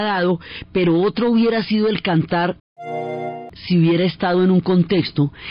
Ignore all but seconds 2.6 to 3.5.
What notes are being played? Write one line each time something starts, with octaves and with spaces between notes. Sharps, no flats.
B2 D#3 F5